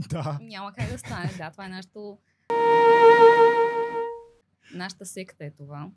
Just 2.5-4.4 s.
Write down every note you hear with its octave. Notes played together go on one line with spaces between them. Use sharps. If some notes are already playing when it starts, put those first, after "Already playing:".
Already playing: A#4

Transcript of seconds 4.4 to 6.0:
нашата секта е това.